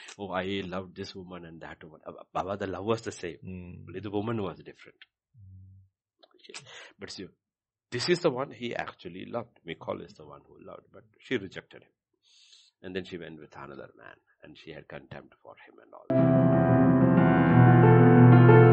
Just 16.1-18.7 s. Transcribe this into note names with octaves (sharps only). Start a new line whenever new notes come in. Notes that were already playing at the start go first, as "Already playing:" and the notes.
Already playing: C3 E4
E2
F3
E2
C3
E2
F3
E2
B3
B2
F4
A4
B3
B2
F4
A4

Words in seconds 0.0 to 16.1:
Oh, I loved this woman and that woman. Baba, the love was the same. Mm. Only the woman was different. Okay. But see, this is the one he actually loved. Michal is the one who loved, but she rejected him. And then she went with another man and she had contempt for him and all